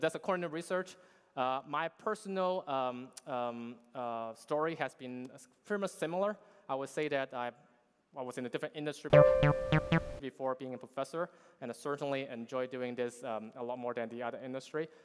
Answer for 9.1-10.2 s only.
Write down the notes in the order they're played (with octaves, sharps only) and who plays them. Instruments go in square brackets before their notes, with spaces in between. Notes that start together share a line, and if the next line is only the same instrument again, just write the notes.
[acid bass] D3 [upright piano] C5 D5
[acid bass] D3
D#3
E3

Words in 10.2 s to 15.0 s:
before being a professor, and I certainly enjoy doing this um, a lot more than the other industry.